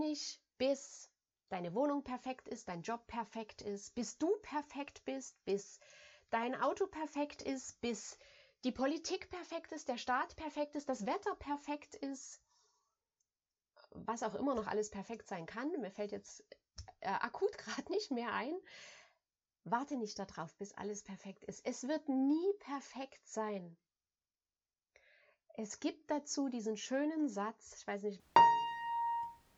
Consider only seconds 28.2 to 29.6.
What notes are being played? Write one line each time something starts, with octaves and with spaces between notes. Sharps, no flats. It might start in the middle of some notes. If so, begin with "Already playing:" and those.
A#5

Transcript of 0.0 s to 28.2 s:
nicht, bis deine Wohnung perfekt ist, dein Job perfekt ist, bis du perfekt bist, bis dein Auto perfekt ist, bis die Politik perfekt ist, der Staat perfekt ist, das Wetter perfekt ist, was auch immer noch alles perfekt sein kann. Mir fällt jetzt äh, akut gerade nicht mehr ein. Warte nicht darauf, bis alles perfekt ist. Es wird nie perfekt sein. Es gibt dazu diesen schönen Satz, ich weiß nicht